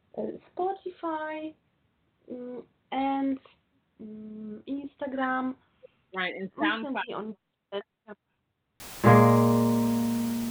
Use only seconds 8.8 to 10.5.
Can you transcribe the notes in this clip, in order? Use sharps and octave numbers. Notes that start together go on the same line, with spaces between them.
A#2 G#3 A#3